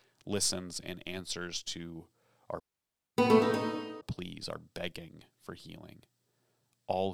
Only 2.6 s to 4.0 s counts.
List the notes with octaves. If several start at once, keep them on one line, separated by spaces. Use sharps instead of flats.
B3
A3
D#4
D#4